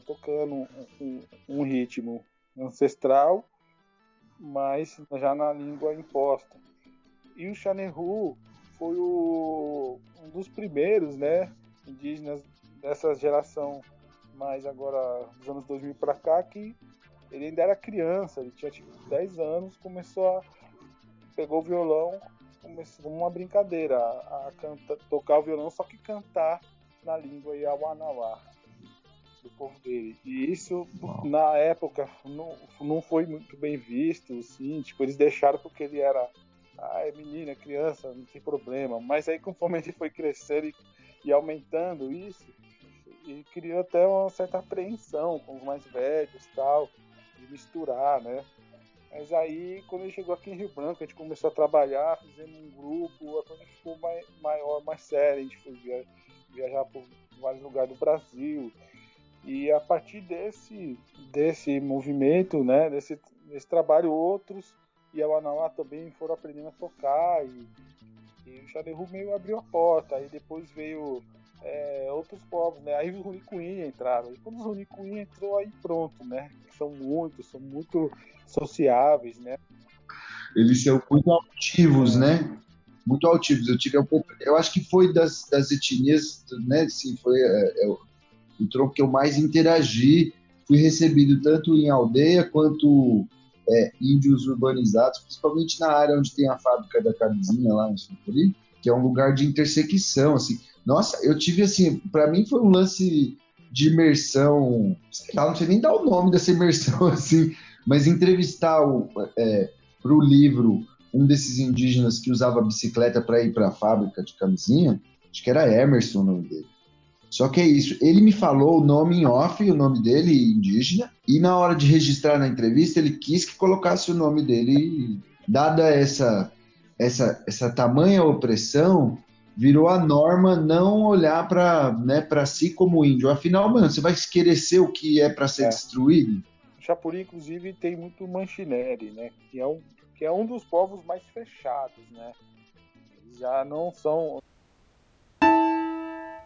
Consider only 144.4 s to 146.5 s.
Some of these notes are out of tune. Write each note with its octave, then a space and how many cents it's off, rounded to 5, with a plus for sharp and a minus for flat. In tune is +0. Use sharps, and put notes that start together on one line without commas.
E4 -25 A5 +5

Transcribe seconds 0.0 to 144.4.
tocando um, ritmo ancestral, mas já na língua imposta. E o Xaneru foi o, um dos primeiros, né, indígenas dessa geração mais agora dos anos 2000 para cá que ele ainda era criança, ele tinha tipo 10 anos, começou a pegou o violão, começou uma brincadeira a, tocar o violão, só que cantar na língua Yawanawá do povo dele. E isso na época não, não foi muito bem visto, assim, tipo, eles deixaram porque ele era ah, é menina, é criança, não tem problema. Mas aí conforme ele foi crescendo e, e aumentando isso, e criou até uma certa apreensão com os mais velhos tal, de misturar, né? Mas aí, quando ele chegou aqui em Rio Branco, a gente começou a trabalhar, fizemos um grupo, a coisa ficou mais, maior, mais séria, a gente foi via, viajar por vários lugares do Brasil. E a partir desse, desse movimento, né, desse, desse trabalho, outros e a Wanawá também foram aprendendo a tocar e, e o Xaneru meio abriu a porta. Aí depois veio é, outros povos, né? Aí os Runicuim entraram. E quando os Runicuim entrou, aí pronto, né? São muitos, são muito sociáveis, né? Eles são muito altivos, né? Muito altivos. Eu tive um pouco, eu acho que foi das, das etnias, né? Sim, foi é, é, o tronco que eu mais interagi. Fui recebido tanto em aldeia quanto é, índios urbanizados, principalmente na área onde tem a fábrica da camisinha lá em Sucuri, que é um lugar de intersecção, assim. Nossa, eu tive assim, para mim foi um lance de imersão, sei lá, não sei nem dar o nome dessa imersão assim, mas entrevistar o, é, para o livro um desses indígenas que usava bicicleta para ir para a fábrica de camisinha, acho que era Emerson o nome dele. Só que é isso, ele me falou o nome em off, o nome dele indígena, e na hora de registrar na entrevista ele quis que colocasse o nome dele, dada essa essa essa tamanha opressão, virou a norma não olhar para né, para si como índio. Afinal, mano, você vai esquecer o que é para ser é. destruído? O Chapuri, inclusive, tem muito Manchineri, né? Que é um, que é um dos povos mais fechados, né? Eles já não são,